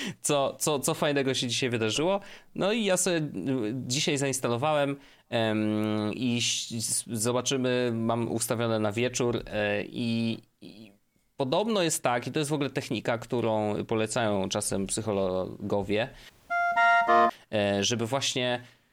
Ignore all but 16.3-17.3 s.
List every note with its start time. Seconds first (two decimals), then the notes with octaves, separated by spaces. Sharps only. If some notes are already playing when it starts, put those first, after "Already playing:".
16.50 F5
16.76 F5 A#5
17.08 A#3 F4 D#5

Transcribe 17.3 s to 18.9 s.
e, żeby właśnie